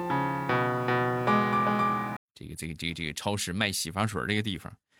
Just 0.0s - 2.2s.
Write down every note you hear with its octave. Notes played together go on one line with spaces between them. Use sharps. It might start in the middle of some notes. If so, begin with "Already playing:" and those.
Already playing: F3 A5
C#3
B2
B2
G#3 D6
D6
G#3
D6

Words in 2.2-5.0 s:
这个这个这个这个超市卖洗发水这个地方，